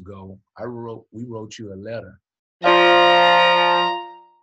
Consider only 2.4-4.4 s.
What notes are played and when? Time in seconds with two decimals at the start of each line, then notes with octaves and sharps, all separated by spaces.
2.64 F3 F4 D5 F5 A#5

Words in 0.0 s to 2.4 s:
ago, I wrote, we wrote you a letter.